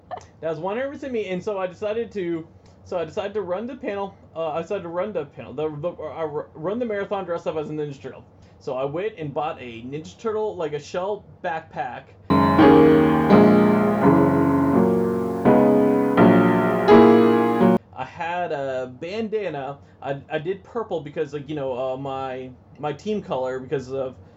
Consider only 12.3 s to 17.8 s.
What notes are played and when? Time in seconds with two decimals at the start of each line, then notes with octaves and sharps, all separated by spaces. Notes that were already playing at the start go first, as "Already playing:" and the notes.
Already playing: F#1 F#2 D#3 G#3
12.58 D#2 D#3 A#3 C#4 G#4
13.30 A#1 A#2 G#3
14.02 F#1 F#2 C#3 E3
14.73 A#2 F#3 A#3
15.45 C#2 C#3 G#3 B3 D#4
16.17 A#1 A#2 F#3
16.88 A#2 A#3 E4 G#4
17.60 A#2 F#3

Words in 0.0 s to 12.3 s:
That was 100% me, and so I decided to, so I decided to run the panel. Uh, I decided to run the panel, the, the uh, run the marathon dressed up as a Ninja Turtle. So I went and bought a Ninja Turtle like a shell backpack.